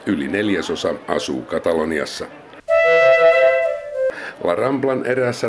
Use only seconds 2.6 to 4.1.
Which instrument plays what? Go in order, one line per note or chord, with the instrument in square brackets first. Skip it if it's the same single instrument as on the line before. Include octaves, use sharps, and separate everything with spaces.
[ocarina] D5 [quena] E5
[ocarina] B4
C5
B4
C5
E5
D5
C5